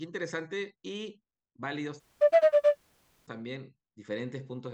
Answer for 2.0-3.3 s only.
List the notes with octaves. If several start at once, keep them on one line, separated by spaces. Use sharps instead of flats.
D5
E5
D#5
D5
D5